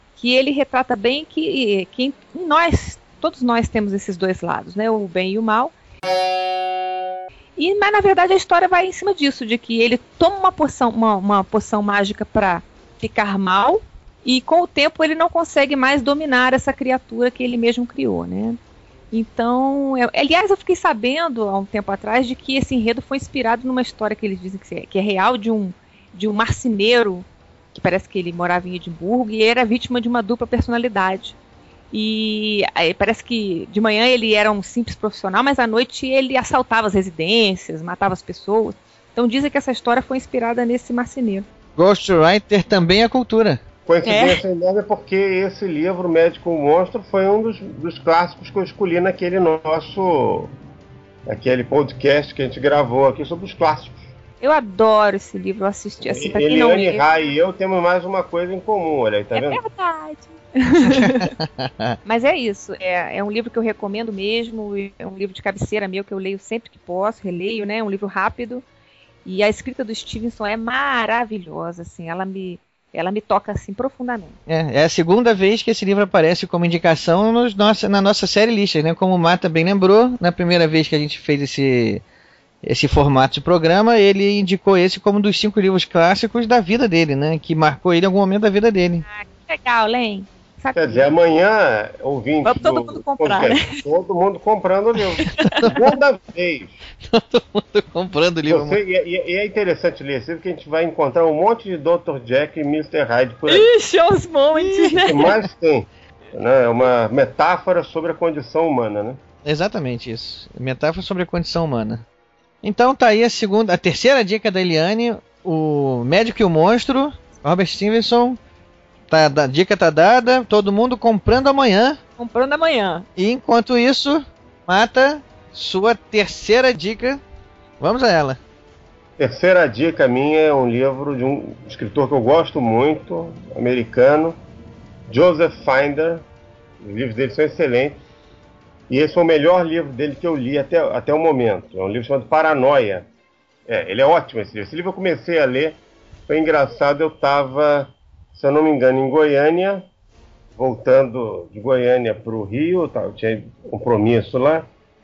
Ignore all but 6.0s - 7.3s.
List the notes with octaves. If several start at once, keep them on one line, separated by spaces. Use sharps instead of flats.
F#3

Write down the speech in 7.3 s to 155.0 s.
E mas na verdade a história vai em cima disso, de que ele toma uma poção, uma, uma poção mágica para ficar mal e com o tempo ele não consegue mais dominar essa criatura que ele mesmo criou, né? Então, eu- aliás, eu fiquei sabendo há um tempo atrás de que esse enredo foi inspirado numa história que eles dizem que é, que é real de um de um marceneiro que parece que ele morava em Edimburgo e era vítima de uma dupla personalidade. E parece que de manhã ele era um simples profissional, mas à noite ele assaltava as residências, matava as pessoas. Então dizem que essa história foi inspirada nesse marceneiro. Ghostwriter também é cultura. Coincidência enorme porque esse livro, Médico Monstro, foi um dos, dos clássicos que eu escolhi naquele nosso. aquele podcast que a gente gravou aqui sobre os clássicos. Eu adoro esse livro, eu assisti assim, pra quem não Eliane leu. Rai e eu temos mais uma coisa em comum, olha aí, tá É vendo? verdade. Mas é isso, é, é um livro que eu recomendo mesmo, é um livro de cabeceira meu que eu leio sempre que posso, releio, né? É um livro rápido. E a escrita do Stevenson é maravilhosa, assim, ela me, ela me toca assim profundamente. É, é a segunda vez que esse livro aparece como indicação nos nossa, na nossa série listas, né? Como o Mata bem lembrou, na primeira vez que a gente fez esse, esse formato de programa, ele indicou esse como um dos cinco livros clássicos da vida dele, né? Que marcou ele em algum momento da vida dele. Que legal, Len. Quer dizer, amanhã, ouvinte Vamos todo do mundo comprar, podcast, todo mundo comprando o livro. Segunda vez. Tô comprando o livro. Você, e, e- é interessante ler esse livro que a gente vai encontrar um monte de Dr. Jack e Mr. Hyde por aí. Ixi, os montes, né? O que mais tem? Né? É uma metáfora sobre a condição humana, né? Exatamente isso. Metáfora sobre a condição humana. Então tá aí a segunda, a terceira dica da Eliane, o Médico e o Monstro, Robert Stevenson. Tá, a dica tá dada, todo mundo comprando amanhã. Comprando amanhã. E enquanto isso, mata sua terceira dica. Vamos a ela. Terceira dica minha é um livro de um escritor que eu gosto muito, americano, Joseph Finder. Os livros dele são excelentes. E esse foi o melhor livro dele que eu li até, até o momento. É um livro chamado Paranoia. É, ele é ótimo esse livro. Esse livro eu comecei a ler. Foi engraçado, eu estava, se eu não me engano, em Goiânia, voltando de Goiânia para o Rio, tá, eu tinha compromisso lá.